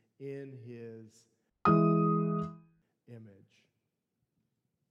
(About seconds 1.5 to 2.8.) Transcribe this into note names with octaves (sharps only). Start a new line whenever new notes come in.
E3 G#3 D#6